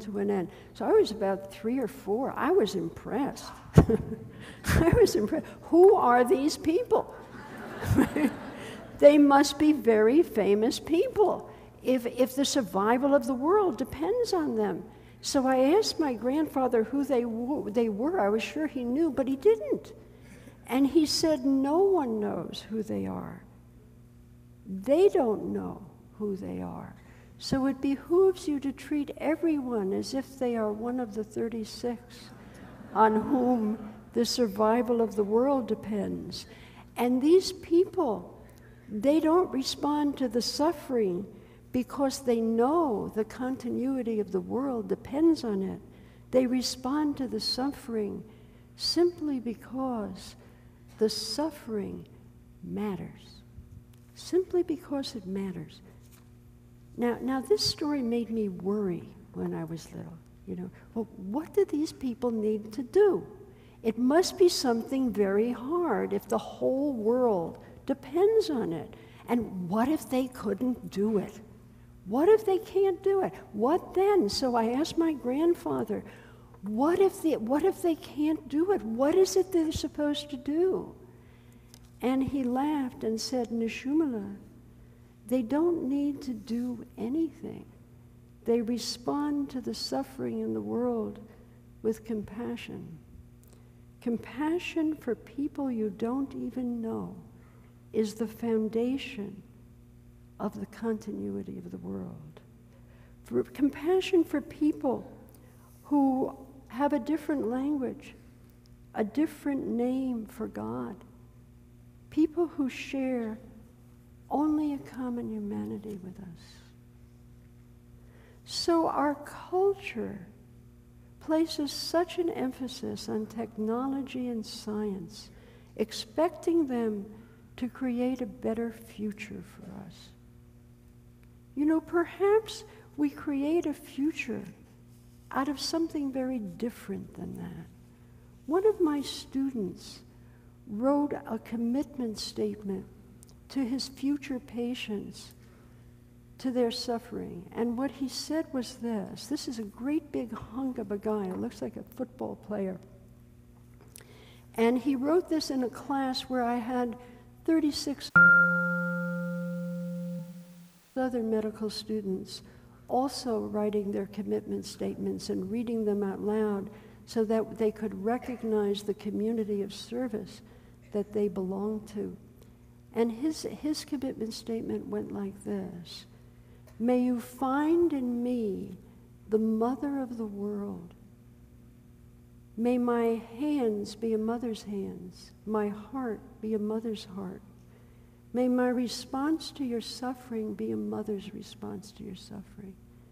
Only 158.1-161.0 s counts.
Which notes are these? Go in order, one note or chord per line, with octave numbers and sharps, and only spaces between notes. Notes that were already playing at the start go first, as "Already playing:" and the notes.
F3 F6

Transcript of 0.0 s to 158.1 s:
to an end. So I was about three or four. I was impressed. I was impressed. Who are these people? they must be very famous people if, if the survival of the world depends on them. So I asked my grandfather who they, they were. I was sure he knew, but he didn't. And he said, No one knows who they are. They don't know who they are. So it behooves you to treat everyone as if they are one of the 36 on whom the survival of the world depends. And these people, they don't respond to the suffering because they know the continuity of the world depends on it. They respond to the suffering simply because the suffering matters. Simply because it matters. Now, now this story made me worry when I was little. You know, well, what do these people need to do? It must be something very hard if the whole world depends on it. And what if they couldn't do it? What if they can't do it? What then? So I asked my grandfather, what if they, what if they can't do it? What is it they're supposed to do? And he laughed and said, Nishumala, they don't need to do anything. They respond to the suffering in the world with compassion. Compassion for people you don't even know is the foundation of the continuity of the world. For compassion for people who have a different language, a different name for God, people who share only a common humanity with us. So our culture places such an emphasis on technology and science, expecting them to create a better future for us. You know, perhaps we create a future out of something very different than that. One of my students wrote a commitment statement to his future patients to their suffering. And what he said was this this is a great big hunk of a guy, it looks like a football player. And he wrote this in a class where I had 36